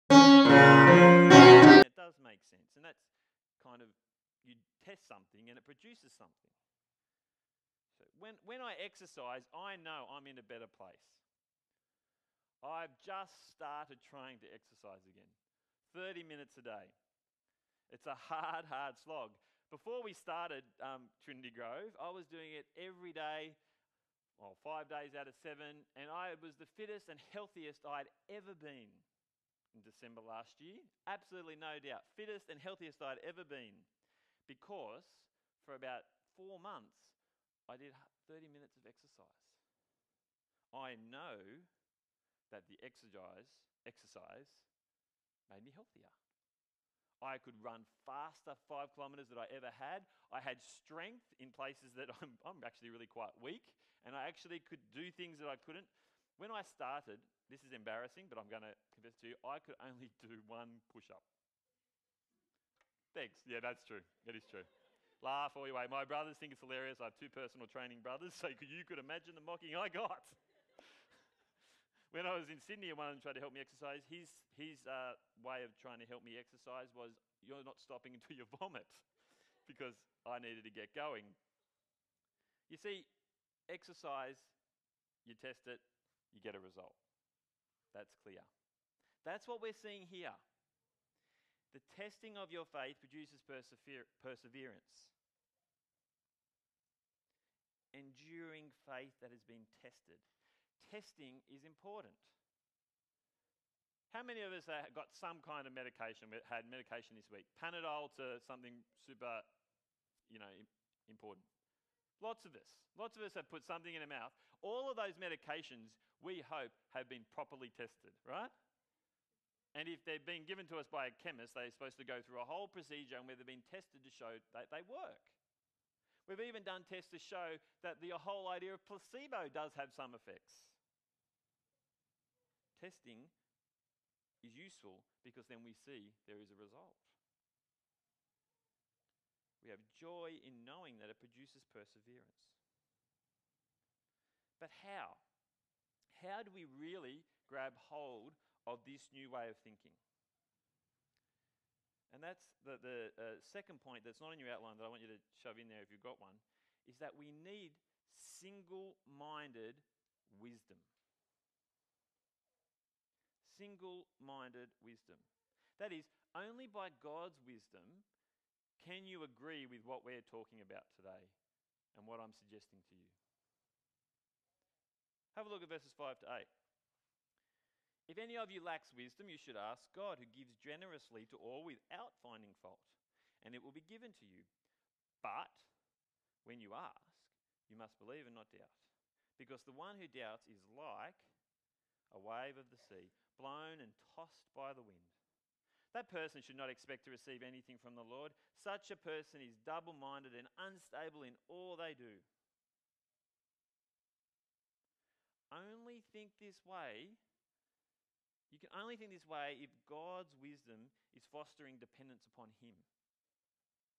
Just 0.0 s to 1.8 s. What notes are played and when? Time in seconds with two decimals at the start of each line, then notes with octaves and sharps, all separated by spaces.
0.10 C#4
0.45 A#2 C#3
0.87 F3
1.30 B2 C#4 F#4
1.62 D#4 G4